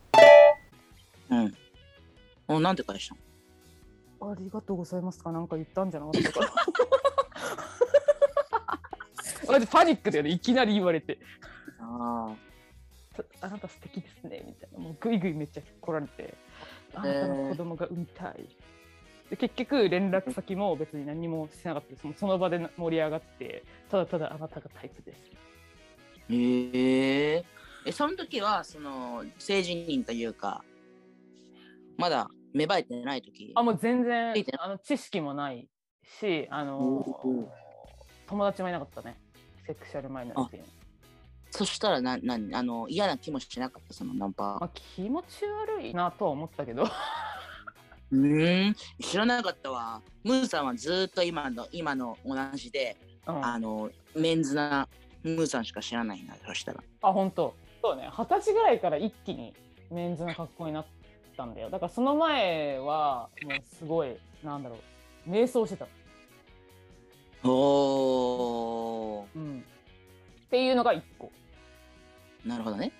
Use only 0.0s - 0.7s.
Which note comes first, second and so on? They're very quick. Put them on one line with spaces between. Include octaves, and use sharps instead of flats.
A5 E5 D5 G#5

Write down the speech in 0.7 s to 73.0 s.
うん。お、なんて返したの？ありがとうございますか？なんか言ったんじゃなかったかな。マジパニックだよねいきなり言われて。ああなた素敵ですねみたいな。もうグイグイめっちゃ来られて。あなたの子供が産みたい、で結局連絡先も別に何もしてなかった。ですもうその場で盛り上がってただただあなたがタイプです。へえ。え、その時は、その、性自認というか、まだ芽生えてない時？あもう全然あの知識もないしあの友達もいなかったね。セクシャルマイノリティの。そしたらな、な、あの、嫌な気もしなかった、そのナンパ。まあ、気持ち悪いなとは思ったけどうーん、知らなかったわ。ムーさんはずーっと今の、今の同じで、うんあの、メンズなムーさんしか知らないな、そしたら。あ、本当。そうね。二十歳ぐらいから一気にメンズの格好になったんだよ。だからその前は、もうすごい、なんだろう、瞑想してた。おー、うん。っていうのが一個。なるほどね。